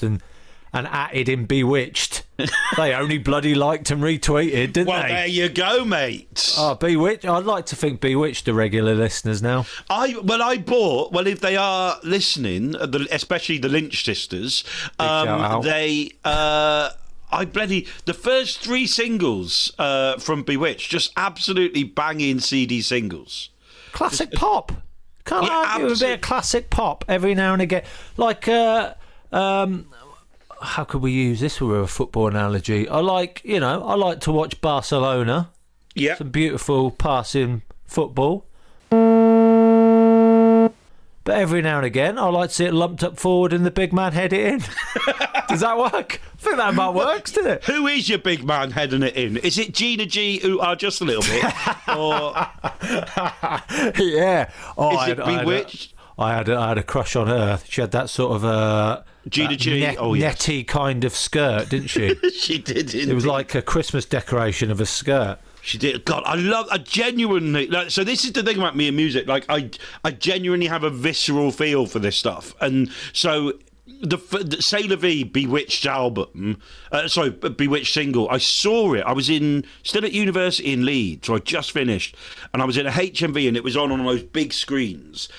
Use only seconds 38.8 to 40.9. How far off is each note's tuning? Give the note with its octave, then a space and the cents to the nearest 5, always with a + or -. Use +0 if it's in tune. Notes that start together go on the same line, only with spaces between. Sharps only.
A3 +45